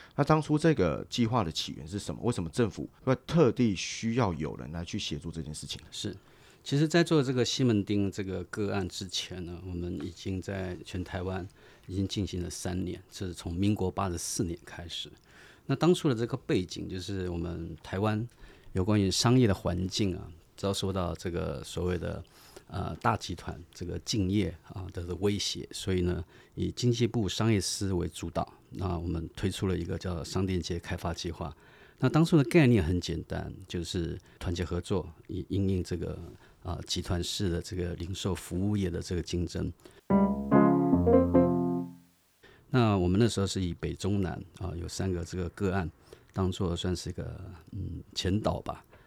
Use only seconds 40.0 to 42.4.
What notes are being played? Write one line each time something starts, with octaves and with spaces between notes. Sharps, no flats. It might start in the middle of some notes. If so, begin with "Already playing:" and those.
C#2 G3
C#3 F3 G#3
F2
A#3
C4
C3 F3 C4